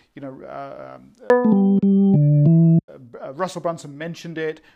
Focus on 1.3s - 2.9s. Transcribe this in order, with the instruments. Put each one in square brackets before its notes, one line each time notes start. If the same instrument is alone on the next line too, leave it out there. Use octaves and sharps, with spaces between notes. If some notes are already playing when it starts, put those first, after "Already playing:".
Already playing: [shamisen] B3
[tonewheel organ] A3
G3
G3
D3
E3